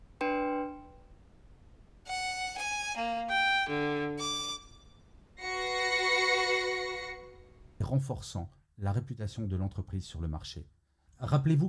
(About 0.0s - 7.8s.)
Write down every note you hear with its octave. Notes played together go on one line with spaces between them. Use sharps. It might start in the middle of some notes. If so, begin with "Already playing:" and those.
D4 B4 G5 C6
F#5
G#5
A#3
G5
D3
D6
F#4 B4 A#6 C7 C#7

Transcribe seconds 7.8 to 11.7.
renforçant la réputation de l'entreprise sur le marché. Rappelez-vous